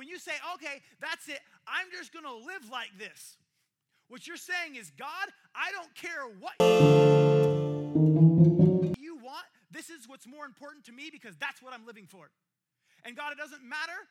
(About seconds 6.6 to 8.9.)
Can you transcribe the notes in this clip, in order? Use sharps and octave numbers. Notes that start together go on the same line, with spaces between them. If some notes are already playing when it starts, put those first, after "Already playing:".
Already playing: F3 A3 D4 F4
D3
D#3
E3
F3
F#3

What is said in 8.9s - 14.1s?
you want. This is what's more important to me because that's what I'm living for. And God, it doesn't matter